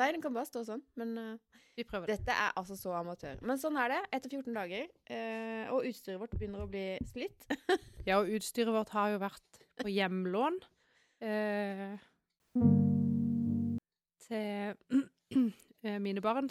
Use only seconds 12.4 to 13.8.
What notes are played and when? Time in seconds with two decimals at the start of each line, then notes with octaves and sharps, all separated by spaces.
12.55 B3
12.60 G2 D3 G3 A#3
13.46 G2 D3 G3